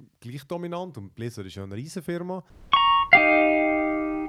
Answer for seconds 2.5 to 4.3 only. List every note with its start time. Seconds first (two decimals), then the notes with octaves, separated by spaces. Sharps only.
2.73 A#5 C#6
3.13 D#4 G4 F5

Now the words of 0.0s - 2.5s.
gleich dominant und Blizzard ist ja eine riesige Firma.